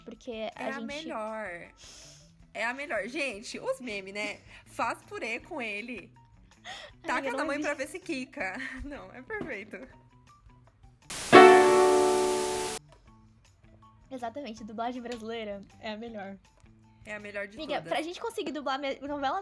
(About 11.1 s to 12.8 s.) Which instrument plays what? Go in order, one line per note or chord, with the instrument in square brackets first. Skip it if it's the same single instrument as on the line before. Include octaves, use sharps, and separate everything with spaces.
[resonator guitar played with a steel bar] A#3 D4 F#4 A4 D5 F#5